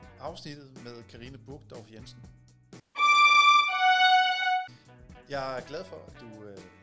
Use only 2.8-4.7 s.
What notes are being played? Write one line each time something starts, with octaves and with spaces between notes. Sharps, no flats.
D6
F#5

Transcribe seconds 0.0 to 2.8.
afsnittet med Karine Burgdorf Jensen.